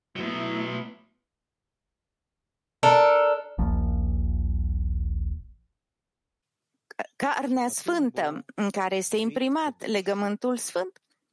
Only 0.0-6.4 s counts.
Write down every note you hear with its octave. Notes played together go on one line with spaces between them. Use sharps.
F#3 A3 B3 E4
D4 A4 A#4
D#1 A#1 A#2 F3